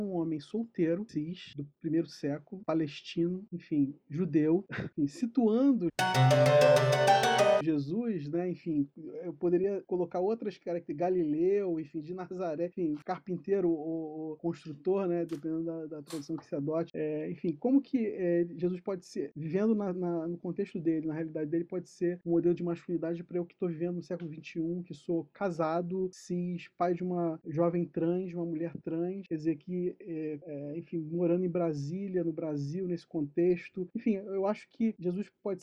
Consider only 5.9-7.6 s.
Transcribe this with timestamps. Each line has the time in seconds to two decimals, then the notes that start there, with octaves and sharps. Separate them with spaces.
5.99 F#3 F#5
6.15 C3 F#5
6.31 D3 D5
6.46 D3 C5
6.61 C3 C5
6.76 C3 D5
6.92 A3 F#5
7.07 A3 G5
7.23 A#3 F#5
7.38 G3 D#5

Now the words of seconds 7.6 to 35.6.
Jesus, né, enfim, eu poderia colocar outras características, Galileu, enfim, de Nazaré, enfim, carpinteiro ou, construtor, né, dependendo da, da tradução que se adote. É, enfim, como que é, Jesus pode ser, vivendo na, na, no contexto dele, na realidade dele, pode ser um modelo de masculinidade para eu que estou vivendo no século XXI, que sou casado, cis, pai de uma jovem trans, de uma mulher trans, quer dizer que, é, é, enfim, morando em Brasília, no Brasil, nesse contexto. Enfim, eu acho que Jesus pode